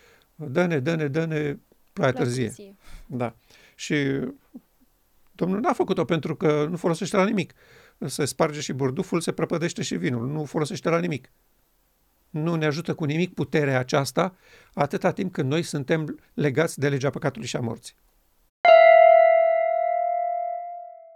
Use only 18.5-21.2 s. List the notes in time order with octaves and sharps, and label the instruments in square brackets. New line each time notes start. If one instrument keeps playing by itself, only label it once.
[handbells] E5 F5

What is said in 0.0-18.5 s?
Dă-ne, dă-ne, dă-ne ploaia târzie. târzie. Da. Și Domnul n-a făcut-o pentru că nu folosește la nimic. Se sparge și burduful, se prăpădește și vinul. Nu folosește la nimic. Nu ne ajută cu nimic puterea aceasta atâta timp când noi suntem legați de legea păcatului și a morții.